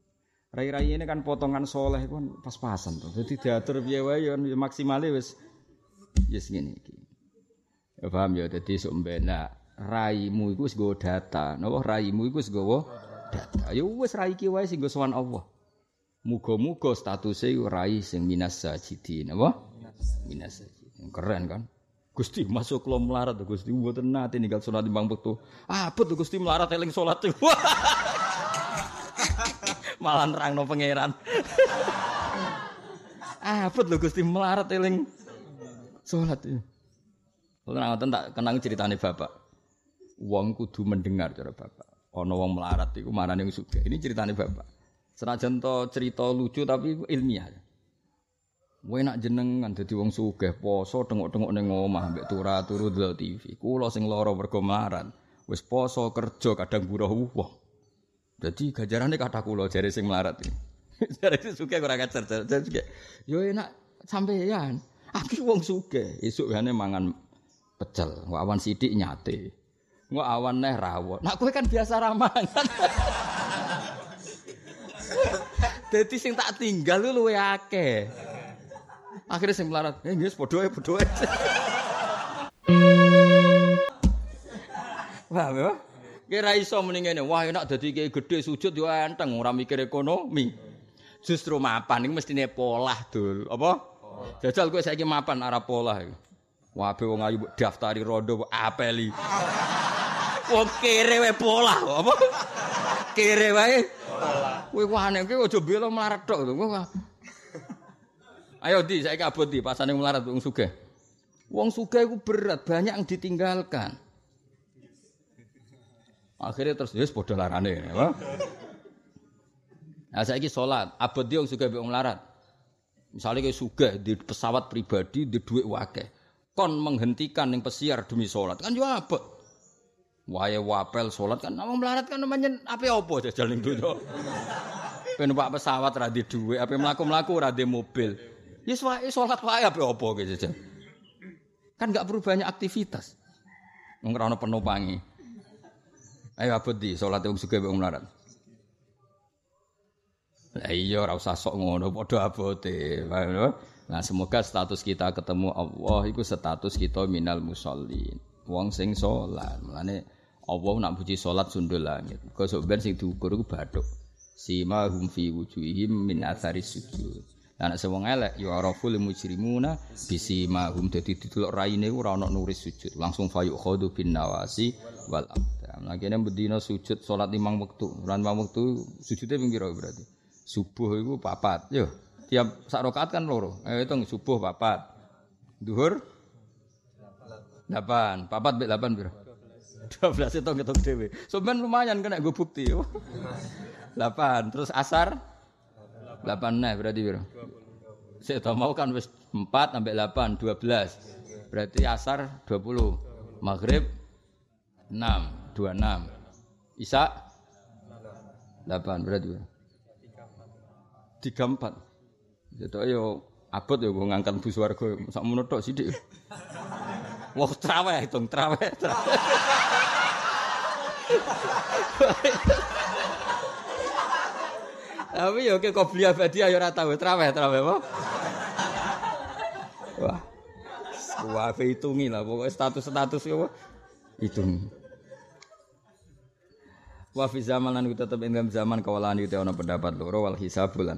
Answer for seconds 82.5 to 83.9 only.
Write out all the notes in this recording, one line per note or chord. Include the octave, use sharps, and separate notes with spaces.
F3 C#5